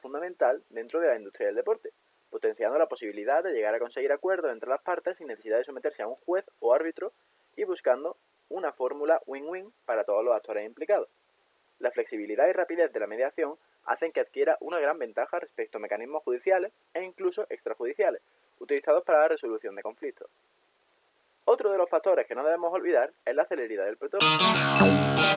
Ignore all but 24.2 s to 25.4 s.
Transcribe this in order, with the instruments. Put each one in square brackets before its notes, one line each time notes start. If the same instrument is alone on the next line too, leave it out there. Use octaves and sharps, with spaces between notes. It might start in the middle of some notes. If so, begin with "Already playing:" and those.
[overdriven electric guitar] D#3 [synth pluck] D#6
[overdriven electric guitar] F#3 A3
C#2
[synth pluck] G2 E7
[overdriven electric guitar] D#3 G3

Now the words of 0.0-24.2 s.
fundamental dentro de la industria del deporte, potenciando la posibilidad de llegar a conseguir acuerdos entre las partes sin necesidad de someterse a un juez o árbitro y buscando una fórmula win-win para todos los actores implicados. La flexibilidad y rapidez de la mediación hacen que adquiera una gran ventaja respecto a mecanismos judiciales e incluso extrajudiciales, utilizados para la resolución de conflictos. Otro de los factores que no debemos olvidar es la celeridad del,